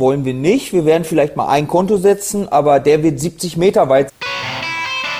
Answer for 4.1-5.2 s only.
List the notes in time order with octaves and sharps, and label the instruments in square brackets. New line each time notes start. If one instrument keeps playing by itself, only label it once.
[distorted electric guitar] B4 C#5
A2 C3
E4
C5
D4 E4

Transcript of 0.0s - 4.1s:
wollen wir nicht. Wir werden vielleicht mal ein Konto setzen, aber der wird 70 Meter weit